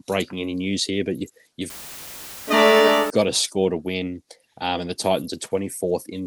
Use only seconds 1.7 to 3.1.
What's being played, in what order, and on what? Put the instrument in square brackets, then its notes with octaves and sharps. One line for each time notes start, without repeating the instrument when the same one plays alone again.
[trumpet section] G#3 D5 A#5 [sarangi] A3 [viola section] D4 A4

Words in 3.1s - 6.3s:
got to score to win. Um, and the Titans are 24th in